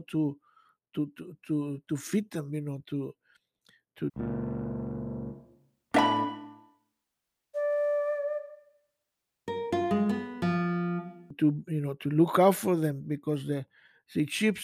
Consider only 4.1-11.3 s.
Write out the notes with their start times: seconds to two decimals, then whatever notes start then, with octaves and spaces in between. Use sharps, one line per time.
4.16 C#2 A#2
5.94 A2 D4 E5 B5
7.54 D5
9.48 A#4
9.72 F4
9.91 G#3
10.09 B3
10.42 F3